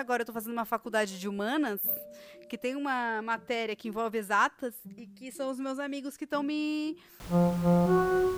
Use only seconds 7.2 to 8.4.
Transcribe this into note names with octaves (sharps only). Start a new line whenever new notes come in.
F3
F3
F#4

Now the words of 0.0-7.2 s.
agora eu tô fazendo uma faculdade de humanas, que tem uma matéria que envolve exatas e que são os meus amigos que estão me,